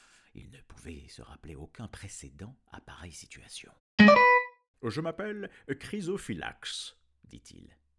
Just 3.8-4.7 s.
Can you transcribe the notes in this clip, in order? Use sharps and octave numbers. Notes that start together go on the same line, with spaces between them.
G#3
D5
B4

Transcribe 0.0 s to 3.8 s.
Il ne pouvait se rappeler aucun précédent à pareille situation.